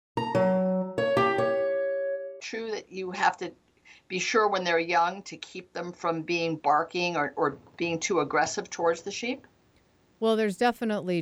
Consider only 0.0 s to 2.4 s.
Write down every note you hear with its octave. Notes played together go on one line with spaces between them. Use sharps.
A#5
F#3
C#5
G4
C#5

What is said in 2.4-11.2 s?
true that you have to be sure when they're young to keep them from being barking or, or being too aggressive towards the sheep? Well, there's definitely